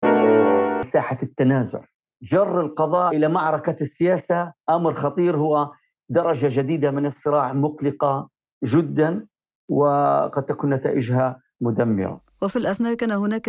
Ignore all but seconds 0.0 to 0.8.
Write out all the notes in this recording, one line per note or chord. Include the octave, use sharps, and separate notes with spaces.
B2 A3 D4 F#4 A#4
A2
G2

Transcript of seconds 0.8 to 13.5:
ساحة التنازع. جر القضاء إلى معركة السياسة أمر خطير هو درجة جديدة من الصراع مقلقة جدا. وقد تكون نتائجها مدمرة. وفي الأثناء كان هناك